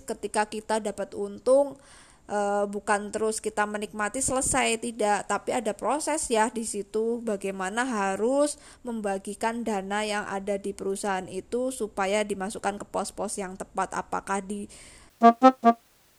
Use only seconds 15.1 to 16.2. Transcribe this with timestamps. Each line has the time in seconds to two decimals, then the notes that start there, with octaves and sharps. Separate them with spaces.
15.23 A#3
15.43 C4
15.64 A#3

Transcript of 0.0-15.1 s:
ketika kita dapat untung uh, bukan terus kita menikmati selesai tidak tapi ada proses ya di situ bagaimana harus membagikan dana yang ada di perusahaan itu supaya dimasukkan ke pos-pos yang tepat apakah di